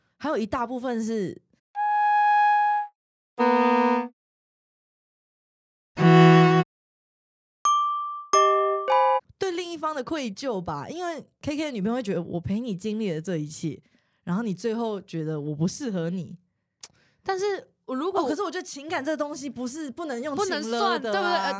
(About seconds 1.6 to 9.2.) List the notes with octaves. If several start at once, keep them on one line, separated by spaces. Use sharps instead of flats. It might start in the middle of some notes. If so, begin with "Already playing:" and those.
G#5
A#3 B3
E3 F#4
D6
G4 D#5 D6
C5 G#5 B5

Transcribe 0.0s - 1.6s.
还有一大部分是